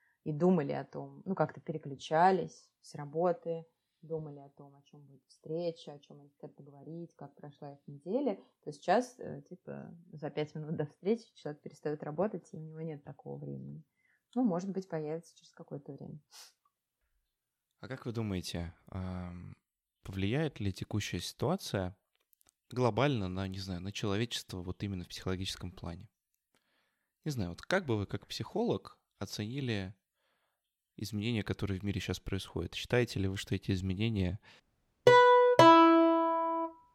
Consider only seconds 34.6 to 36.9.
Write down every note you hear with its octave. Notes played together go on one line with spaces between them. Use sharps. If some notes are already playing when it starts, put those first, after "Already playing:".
B4
E4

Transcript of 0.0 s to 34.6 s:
и думали о том, ну как-то переключались с работы, думали о том, о чем будет встреча, о чем они хотят поговорить, как прошла их неделя, то сейчас, э, типа, за пять минут до встречи человек перестает работать, и у него нет такого времени. Ну, может быть, появится через какое-то время. А как вы думаете, Повлияет ли текущая ситуация глобально на, не знаю, на человечество вот именно в психологическом плане? Не знаю, вот как бы вы как психолог оценили изменения, которые в мире сейчас происходят? Считаете ли вы, что эти изменения